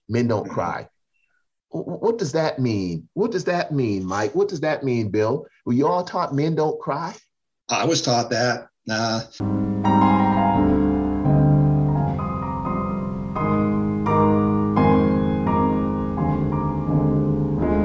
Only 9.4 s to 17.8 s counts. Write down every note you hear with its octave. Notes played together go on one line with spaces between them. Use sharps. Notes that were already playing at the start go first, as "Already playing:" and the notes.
Already playing: G#2 G3 C4
G#2 G3 C4 G5 A#5
G#5 C6
G5 A#5
A#5
F5 G#5
D2 D3 G3 C4
D2 D3 G3 C4 D#5 G5
A#5
F2 C3 G3 C4 F5 G#5
C6 D#6
A#5 D6
F2 C3 G3 C4 C6 D#6
G#2 D#3 G#3 C6 D#6
G#2 D#3 G#3 A#5 D6
F2 D#3 G#3 C4 G#5 C6
F2 D#3 G#3 C4 A#5 D6
D#2 D3 G#3 C4 G#5 C6
A#5 D6
D#2 D3 G#3 C4
D2 D3 F3 G#3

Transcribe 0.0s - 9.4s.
Men don't mm-hmm. cry. What does that mean? What does that mean, Mike? What does that mean, Bill? Were you all taught men don't cry? I was taught that. Uh,